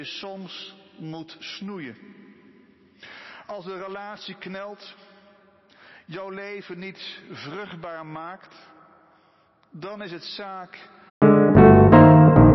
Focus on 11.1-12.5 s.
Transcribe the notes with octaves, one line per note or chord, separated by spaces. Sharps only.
D3 G#3
G1 A3 F#4
D#3 A#3 C5 E5 A#5
A#1 D#3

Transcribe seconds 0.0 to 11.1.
soms moet snoeien. Als de relatie knelt, jouw leven niet vruchtbaar maakt, dan is het zaak